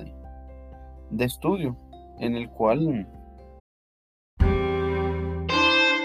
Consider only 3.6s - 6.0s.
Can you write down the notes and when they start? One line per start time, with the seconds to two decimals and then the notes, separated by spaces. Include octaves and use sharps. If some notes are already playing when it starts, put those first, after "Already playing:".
4.40 E2 G3 C4
5.50 D4 E4 C5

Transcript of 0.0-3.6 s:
de, de estudio, en el cual